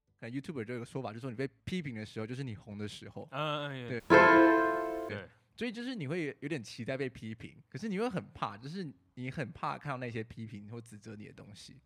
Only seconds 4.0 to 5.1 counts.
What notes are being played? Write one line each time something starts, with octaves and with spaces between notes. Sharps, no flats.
E4 F4 A4 C5